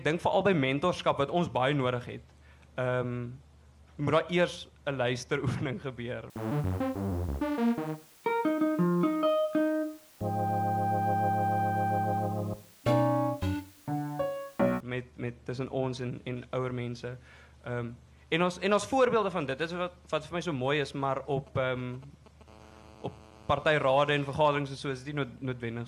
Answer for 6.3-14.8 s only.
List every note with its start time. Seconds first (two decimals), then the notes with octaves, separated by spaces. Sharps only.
6.36 A2
6.51 D3
6.64 F#2
6.80 C4
6.95 G2
7.11 F2
7.28 C#2
7.41 D4
7.58 A#3
7.78 D#3
8.26 A#4
8.45 D#4
8.61 D#4
8.79 F3
9.03 D#4
9.23 D#5
9.55 D#4
10.21 G#2 F3 G#3 G5
12.86 B2 C#4 D#4 D5
13.42 F#2 D4
13.88 D3
14.19 C#5
14.59 B1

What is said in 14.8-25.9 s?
met met tussen ons en en ouer mense. Ehm um, en ons en ons voorbeelde van dit is wat wat vir my so mooi is, maar op ehm um, op partyrade en vergaderings en so is dit nie nood, noodwendig